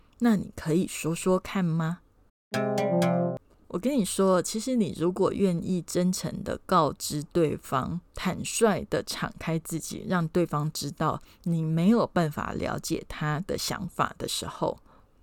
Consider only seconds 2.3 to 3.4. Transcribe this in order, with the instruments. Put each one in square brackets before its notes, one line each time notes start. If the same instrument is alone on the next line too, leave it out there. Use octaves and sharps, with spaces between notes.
[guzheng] C3 [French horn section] G#3
[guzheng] G3
[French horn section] F3
[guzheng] C3